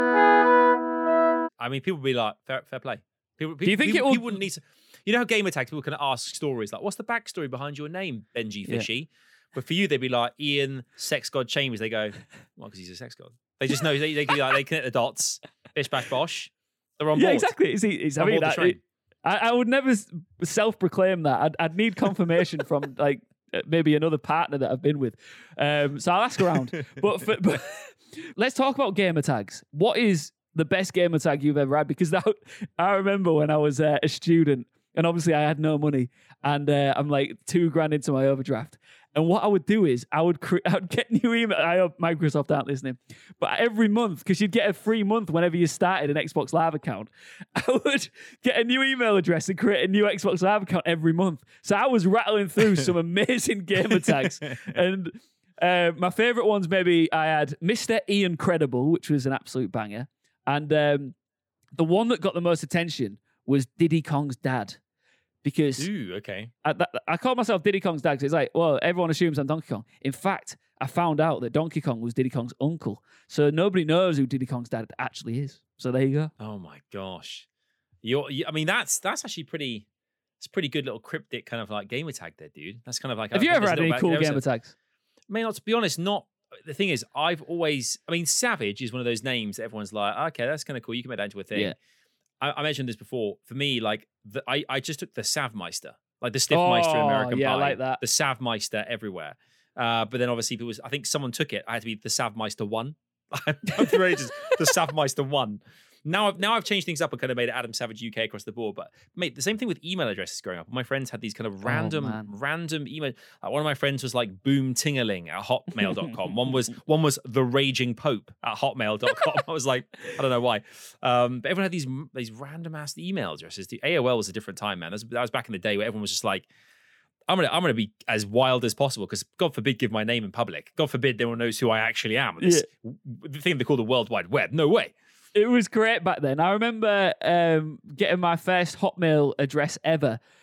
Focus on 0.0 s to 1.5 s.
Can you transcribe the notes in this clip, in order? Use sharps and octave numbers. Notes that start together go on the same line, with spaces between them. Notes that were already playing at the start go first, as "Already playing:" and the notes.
Already playing: B3 E4
G#4
B4
B3 E4
E5